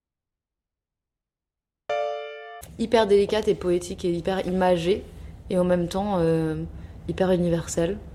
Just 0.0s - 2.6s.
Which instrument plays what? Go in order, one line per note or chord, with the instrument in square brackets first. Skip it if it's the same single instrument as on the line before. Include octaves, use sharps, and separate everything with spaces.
[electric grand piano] A4 D5 F5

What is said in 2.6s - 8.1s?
hyper délicate et poétique et hyper imagée et en même temps euh, hyper universelle.